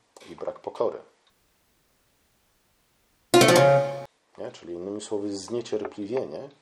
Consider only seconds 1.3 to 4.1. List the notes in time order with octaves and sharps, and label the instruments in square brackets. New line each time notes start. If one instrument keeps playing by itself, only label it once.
[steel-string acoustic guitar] F4
A3
F3
C#3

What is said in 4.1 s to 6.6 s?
Nie? Czyli innymi słowy zniecierpliwienie.